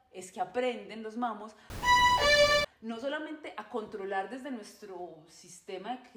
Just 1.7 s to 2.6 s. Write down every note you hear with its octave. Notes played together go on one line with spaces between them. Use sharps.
B5
D5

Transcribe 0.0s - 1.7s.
es que aprenden los mamos